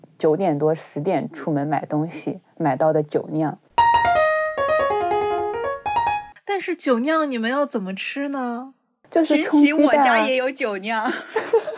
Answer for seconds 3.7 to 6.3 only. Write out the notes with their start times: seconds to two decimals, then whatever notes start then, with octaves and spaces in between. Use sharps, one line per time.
3.78 A#5
3.94 A#5
4.05 F5
4.15 D#5
4.58 C#5
4.68 D#5
4.79 C#5
4.90 G#4
5.00 F4
5.11 G#4
5.21 G#4
5.30 F4
5.38 G#4
5.54 A#4
5.64 C#5
5.86 G#5
5.96 A#5
6.07 G#5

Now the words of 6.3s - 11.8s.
但是酒酿你们要怎么吃呢？就是冲鸡蛋。我家也有酒酿，